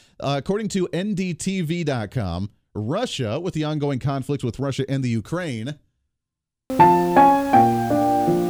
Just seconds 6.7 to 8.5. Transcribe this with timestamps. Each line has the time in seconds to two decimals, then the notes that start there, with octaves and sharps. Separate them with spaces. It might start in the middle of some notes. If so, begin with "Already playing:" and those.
Already playing: C4
6.79 F3 A5
7.16 C#4 G#5
7.53 A#2 G5
7.90 D4
8.27 F3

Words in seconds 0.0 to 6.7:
Uh, according to NDTV.com, Russia, with the ongoing conflict with Russia and the Ukraine,